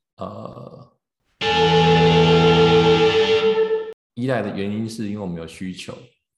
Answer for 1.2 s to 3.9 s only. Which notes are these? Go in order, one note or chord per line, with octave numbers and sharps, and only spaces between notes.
E2 G3 D4 A4 G#5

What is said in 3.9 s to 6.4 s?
依赖的原因是因为我们有需求，